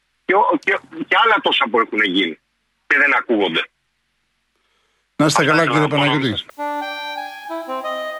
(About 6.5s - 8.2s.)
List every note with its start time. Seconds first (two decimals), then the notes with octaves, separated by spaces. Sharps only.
6.58 D4
6.82 G5
7.17 G#5
7.50 E4
7.68 C4
7.84 D#5